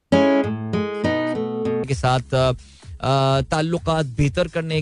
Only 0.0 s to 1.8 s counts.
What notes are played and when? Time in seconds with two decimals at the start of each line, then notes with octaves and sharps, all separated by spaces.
0.12 G#3 C#4 E4
0.44 A2
0.73 G#3
1.04 B2 B3 D#4
1.35 A3
1.65 B2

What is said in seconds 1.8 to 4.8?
के साथ ताल्लुक बेहतर करने